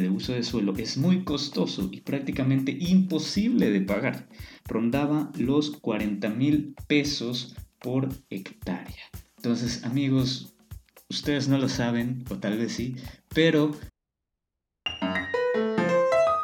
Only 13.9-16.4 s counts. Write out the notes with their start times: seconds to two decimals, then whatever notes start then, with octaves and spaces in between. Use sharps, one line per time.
14.86 F7
15.02 F#2
15.15 A#6
15.34 B4
15.54 A3
15.78 F3
15.89 C5
16.12 E5
16.27 D#6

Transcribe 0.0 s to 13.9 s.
de uso de suelo es muy costoso y prácticamente imposible de pagar. Rondaba los 40 mil pesos por hectárea. Entonces, amigos, ustedes no lo saben, o tal vez sí, pero